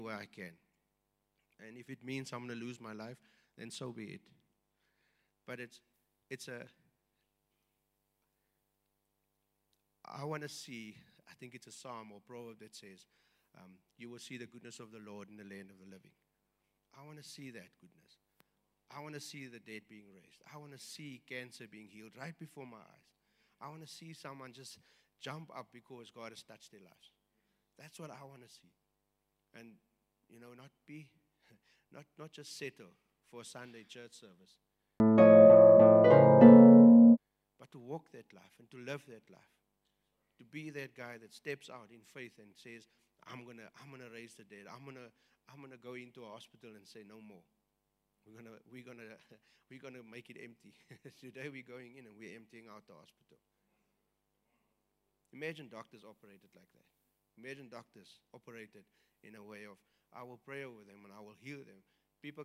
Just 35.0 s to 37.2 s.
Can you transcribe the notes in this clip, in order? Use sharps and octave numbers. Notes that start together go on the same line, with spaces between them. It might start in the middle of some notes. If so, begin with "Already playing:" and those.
Already playing: A2 A3
F3 C#5 D#5
A2
A2
B4
C#3 A#4 C5
A#3 A4 B4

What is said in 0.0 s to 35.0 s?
way I can. And if it means I'm going to lose my life, then so be it. But it's, it's a, I want to see, I think it's a psalm or proverb that says, um, You will see the goodness of the Lord in the land of the living. I want to see that goodness. I want to see the dead being raised. I want to see cancer being healed right before my eyes. I want to see someone just jump up because God has touched their lives. That's what I want to see. And, you know, not be, not, not just settle for a Sunday church service,